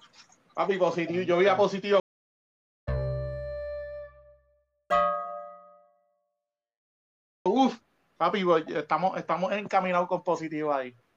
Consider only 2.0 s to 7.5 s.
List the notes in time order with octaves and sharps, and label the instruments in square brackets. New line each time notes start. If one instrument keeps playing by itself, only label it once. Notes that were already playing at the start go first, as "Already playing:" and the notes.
[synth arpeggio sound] C2 [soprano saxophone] D5
[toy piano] B4 D5 F5 C#6 D#6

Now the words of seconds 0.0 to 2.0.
Papi, positivo. Yo vi a positivo.